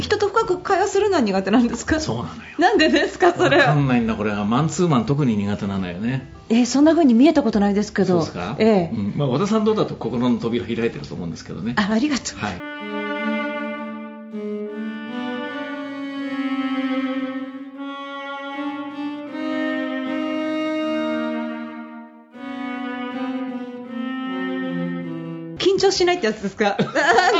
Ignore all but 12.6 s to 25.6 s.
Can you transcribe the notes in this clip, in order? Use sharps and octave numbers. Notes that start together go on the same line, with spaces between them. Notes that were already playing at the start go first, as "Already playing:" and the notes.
Already playing: D4
G#3
A3
A3
G#3
A3 D4
B3
C#4
C4
C#4
D4
D4
C4 D#4
D#4
A#3
B3 C#4
C4
B3
A#3 C4
F#3
F3
E3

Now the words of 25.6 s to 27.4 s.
緊張しないってやつですか？